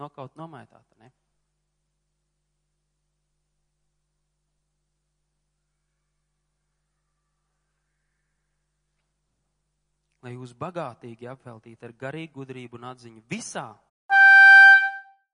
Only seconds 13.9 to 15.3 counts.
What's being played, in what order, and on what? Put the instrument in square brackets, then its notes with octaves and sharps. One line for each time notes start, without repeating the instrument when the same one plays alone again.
[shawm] G5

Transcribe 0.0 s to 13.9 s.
nokaut nomētāta, ne? Lai jūs bagātīgi apveltītu ar garīgu gudrību un atziņu visā